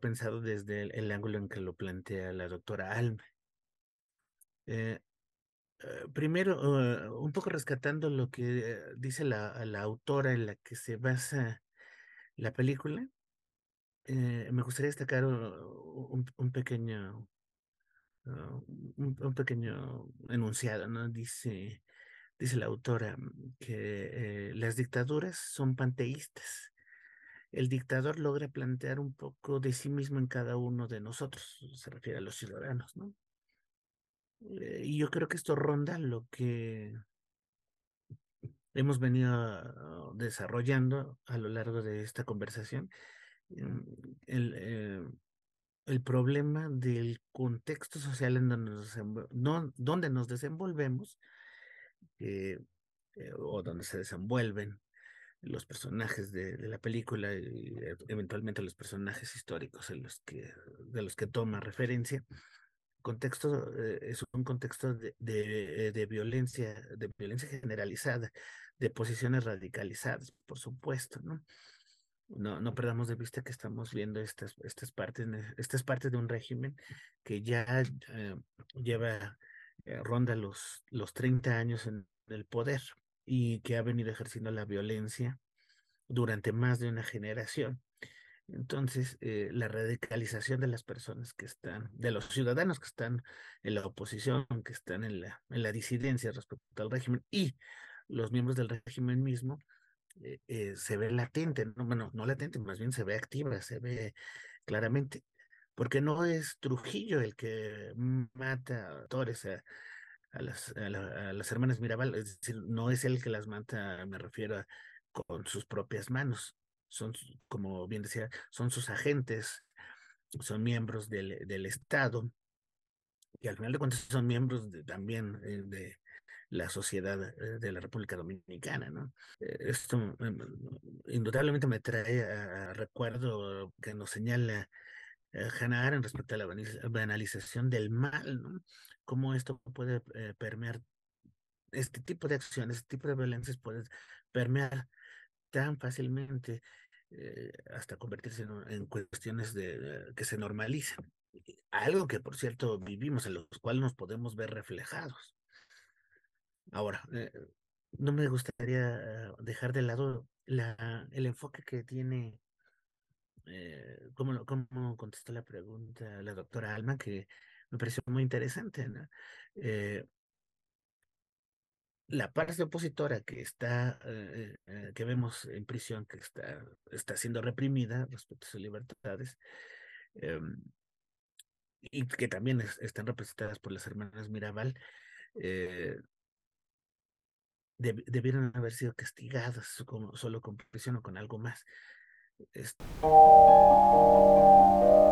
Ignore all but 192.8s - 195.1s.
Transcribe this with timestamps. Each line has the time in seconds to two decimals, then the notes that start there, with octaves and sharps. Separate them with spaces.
193.03 D#3 G5
193.25 G3
193.47 F4 G#5
193.70 D4
193.92 D#3
194.15 G3
194.36 F4 G5
194.59 D4
194.81 G2 D#5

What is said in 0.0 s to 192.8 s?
pensado desde el, ángulo en que lo plantea la doctora Alma. Eh, eh, primero, un poco rescatando lo que dice la, la, autora en la que se basa la película, me gustaría destacar un, un pequeño, un, un, pequeño enunciado, ¿no? Dice, dice la autora, mm, que eh, las dictaduras son panteístas. El dictador logra plantear un poco de sí mismo en cada uno de nosotros, se refiere a los ciudadanos, ¿no? Eh, y yo creo que esto ronda lo que hemos venido ah, desarrollando a lo largo de esta conversación. Mm, el, eh, el problema del contexto social en donde nos, donde nos desenvolvemos eh, o donde se desenvuelven los personajes de, la película y eventualmente los personajes históricos los que, de los que toma referencia. Contexto eh, es un contexto de, de, violencia, de violencia generalizada, de posiciones radicalizadas, por supuesto, ¿no? No, no perdamos de vista que estamos viendo estas, estas, partes, estas partes de un régimen que ya eh, lleva eh, ronda los, los 30 años en el poder y que ha venido ejerciendo la violencia durante más de una generación. Entonces, eh, la radicalización de las personas que están, de los ciudadanos que están en la oposición, que están en la, en la disidencia respecto al régimen y los miembros del régimen mismo, eh, se ve latente, ¿no? bueno, no latente, más bien se ve activa, se ve claramente porque no es Trujillo el que mata a Torres, a las, a, las hermanas Mirabal, es decir, no es él que las mata, me refiero a, con sus propias manos, son, como bien decía, son sus agentes, son miembros del, del Estado, y al final de cuentas son miembros también eh, de la sociedad eh, de la República Dominicana, ¿no? Eh, esto em, indudablemente me trae a, recuerdo que nos señala Hannah Arendt respecto a la banalización del mal, ¿no? Cómo esto puede permear este tipo de acciones, este tipo de violencias puede permear tan fácilmente hasta convertirse en, cuestiones de, que se normalizan algo que por cierto vivimos, en los cuales nos podemos ver reflejados. Ahora, eh, no me gustaría dejar de lado la, el enfoque que tiene, eh, como, como contestó la pregunta la doctora Alma, que me pareció muy interesante. Eh, la parte opositora que está, que vemos en prisión, que está, está siendo reprimida respecto a sus libertades, em, y que también están representadas por las hermanas Mirabal, eh, debieron haber sido castigadas como, solo con prisión o con algo más. Es,